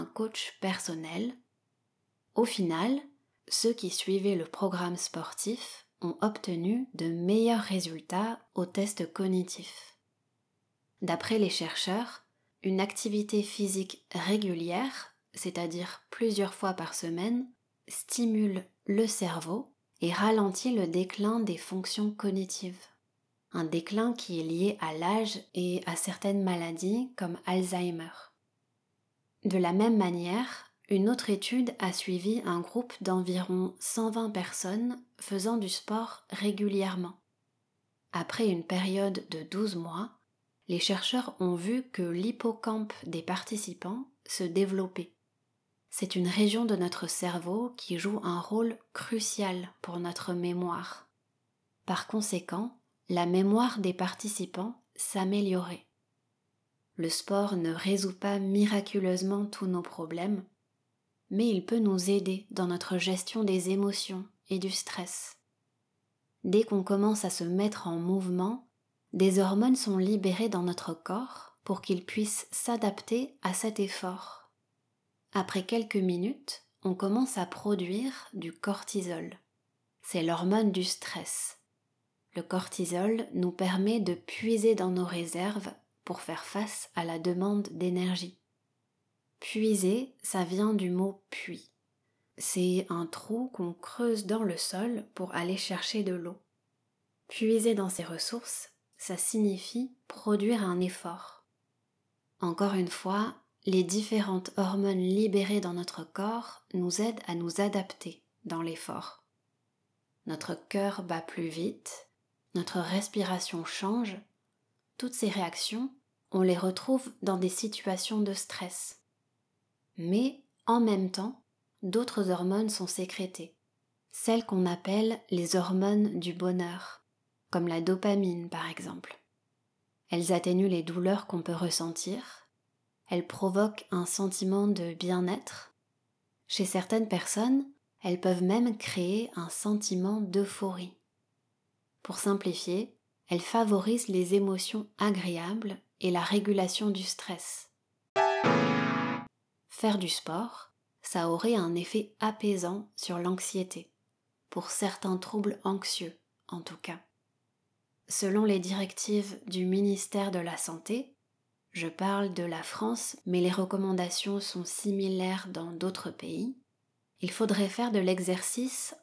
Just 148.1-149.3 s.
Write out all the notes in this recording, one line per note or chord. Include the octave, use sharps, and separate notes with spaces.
G4 E5 F#5 G#5 A5
A#2 C#3 E3 A3 B3 C#4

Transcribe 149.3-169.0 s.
Faire du sport, ça aurait un effet apaisant sur l'anxiété, pour certains troubles anxieux en tout cas. Selon les directives du ministère de la Santé, je parle de la France, mais les recommandations sont similaires dans d'autres pays. Il faudrait faire de l'exercice